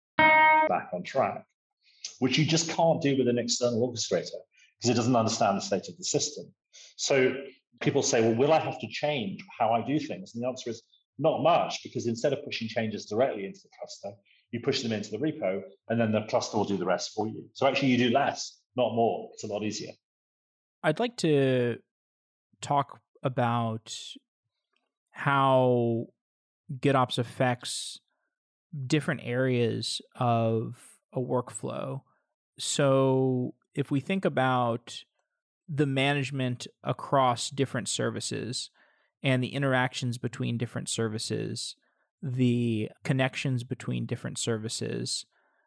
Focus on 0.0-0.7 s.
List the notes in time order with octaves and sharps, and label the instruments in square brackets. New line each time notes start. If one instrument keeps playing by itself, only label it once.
[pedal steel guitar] D#4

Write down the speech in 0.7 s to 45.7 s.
back on track, which you just can't do with an external orchestrator because it doesn't understand the state of the system. So people say, well, will I have to change how I do things? And the answer is not much because instead of pushing changes directly into the cluster, you push them into the repo and then the cluster will do the rest for you. So actually you do less, not more. It's a lot easier. I'd like to talk about how GitOps affects different areas of a workflow. So if we think about the management across different services and the interactions between different services, the connections between different services,